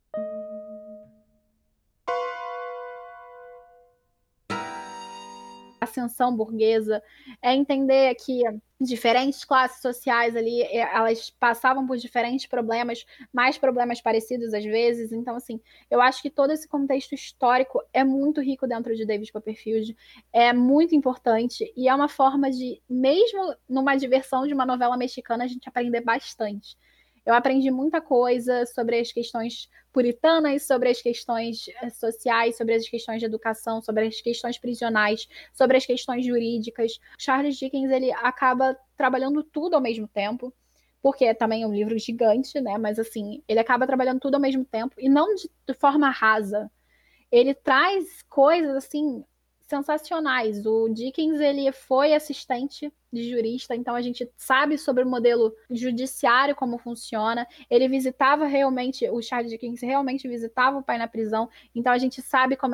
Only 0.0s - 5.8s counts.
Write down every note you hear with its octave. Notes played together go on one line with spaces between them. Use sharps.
A3 D#5
B4 F5 C6 C#6
G3 B3 E4 A#4 B4 A#5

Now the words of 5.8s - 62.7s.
ascensão burguesa, é entender que diferentes classes sociais ali, elas passavam por diferentes problemas, mais problemas parecidos às vezes. Então, assim, eu acho que todo esse contexto histórico é muito rico dentro de David Copperfield, é muito importante e é uma forma de, mesmo numa diversão de uma novela mexicana, a gente aprender bastante. Eu aprendi muita coisa sobre as questões puritanas, sobre as questões eh, sociais, sobre as questões de educação, sobre as questões prisionais, sobre as questões jurídicas. Charles Dickens ele acaba trabalhando tudo ao mesmo tempo, porque também é um livro gigante, né? Mas assim, ele acaba trabalhando tudo ao mesmo tempo e não de, de forma rasa. Ele traz coisas assim sensacionais. O Dickens ele foi assistente de jurista, então a gente sabe sobre o modelo judiciário como funciona. Ele visitava realmente, o Charles Dickens realmente visitava o pai na prisão, então a gente sabe como